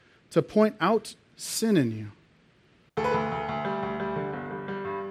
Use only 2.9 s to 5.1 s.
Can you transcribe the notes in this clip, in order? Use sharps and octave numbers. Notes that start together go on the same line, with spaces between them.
D2 A4
B4
D2 A4
D2
D2
G3
D2
G3
D3
G1
G3
G3
G2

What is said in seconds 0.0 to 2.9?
to point out sin in you.